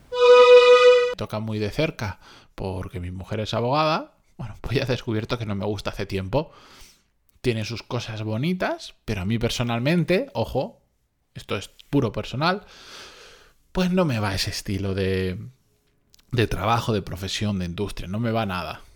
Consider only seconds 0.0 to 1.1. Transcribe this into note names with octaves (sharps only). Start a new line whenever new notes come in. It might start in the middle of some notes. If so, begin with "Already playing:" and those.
B4 D#6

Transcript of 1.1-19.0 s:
toca muy de cerca porque mi mujer es abogada, bueno, pues ya he descubierto que no me gusta hace tiempo. Tiene sus cosas bonitas, pero a mí personalmente, ojo, esto es puro personal, pues no me va ese estilo de, de trabajo, de profesión, de industria. No me va nada.